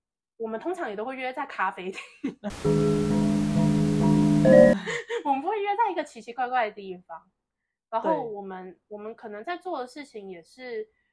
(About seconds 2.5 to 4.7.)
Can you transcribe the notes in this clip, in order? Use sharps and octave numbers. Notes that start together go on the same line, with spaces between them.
D#3 G#3 D4 G#4
D#3 G#3 D4
D#3 G#3 D4
D#3 G#3 D4
G3 A#3 D#4 C5
D5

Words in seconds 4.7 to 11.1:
我们不会约在一个奇奇怪怪的地方。然后我们我们可能在做的事情也是